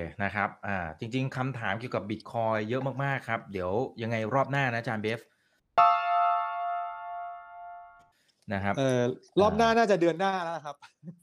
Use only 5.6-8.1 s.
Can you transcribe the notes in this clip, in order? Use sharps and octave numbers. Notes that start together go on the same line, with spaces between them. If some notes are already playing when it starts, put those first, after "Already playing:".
F5 A5 C#6 D#6 E6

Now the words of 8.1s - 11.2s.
นะครับ เอ่อรอบหน้าน่าจะเดือนหน้าแล้วนะครับ